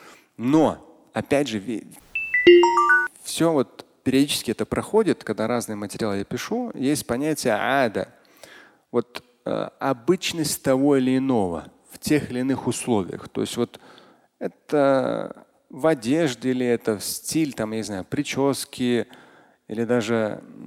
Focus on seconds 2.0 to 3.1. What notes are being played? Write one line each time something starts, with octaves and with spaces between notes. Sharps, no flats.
E7
B6
F4
A#5
D6
F#6